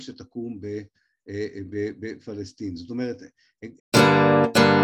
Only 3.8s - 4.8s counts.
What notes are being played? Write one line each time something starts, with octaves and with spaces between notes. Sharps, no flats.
G2 D3 G3 A#3
G2 D3 G3 A#3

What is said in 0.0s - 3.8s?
שתקום אה, בפלסטין. זאת אומרת,